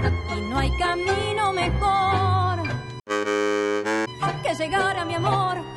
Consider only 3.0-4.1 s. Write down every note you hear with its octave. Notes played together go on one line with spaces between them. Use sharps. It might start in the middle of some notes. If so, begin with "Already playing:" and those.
G#2
G#2
A2